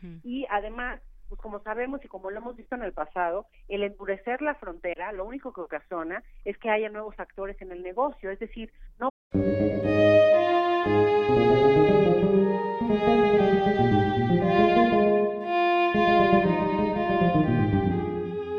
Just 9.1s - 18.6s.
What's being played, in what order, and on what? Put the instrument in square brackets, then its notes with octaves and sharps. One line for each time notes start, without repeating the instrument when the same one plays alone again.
[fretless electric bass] G2 [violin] C#5
[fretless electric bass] G#2
G#2
G2
[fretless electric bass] G#2 [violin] D#5
[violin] F4
[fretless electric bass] G#2 [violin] G#4
[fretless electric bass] C3
A#2
C3
C#3
D#3
G3
F3
G3
[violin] A#4
[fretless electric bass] A#3
[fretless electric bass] G#3 [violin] G#4
[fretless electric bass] A#3
G#3
G#3
[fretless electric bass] G3 [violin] G4
[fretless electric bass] G3
G#3
A#2
G#2
G#2
A#2
F3
[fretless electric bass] G3 [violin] F4
[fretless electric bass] G#3
A#3
G#3
[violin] F4
[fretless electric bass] G#3 [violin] F4
[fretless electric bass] G#3
G3
G3
[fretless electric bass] F3 [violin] D#4
[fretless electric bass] G3
G#3
[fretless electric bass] G#3 [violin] F4
[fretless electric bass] G3
F3
D#3
[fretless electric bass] A#2 [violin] G4
[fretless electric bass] G#2
G2
F2
[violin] G#4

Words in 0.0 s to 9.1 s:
y además pues como sabemos y como lo hemos visto en el pasado, el endurecer la frontera lo único que ocasiona es que haya nuevos actores en el negocio, es decir, no